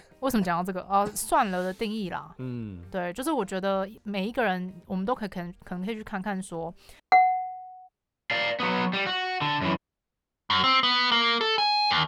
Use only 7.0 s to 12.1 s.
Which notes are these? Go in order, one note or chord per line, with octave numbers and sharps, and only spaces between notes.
F#5
D5 F5
F#3 B3
G3
F#4
D3
F#2 E3
F#2
C4
B3
A#3
A4
G#5
D#2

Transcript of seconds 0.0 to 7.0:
为什么讲到这个？哦，算了的定义啦。嗯，对，就是我觉得每一个人，我们都可以可能可能可以去看看说，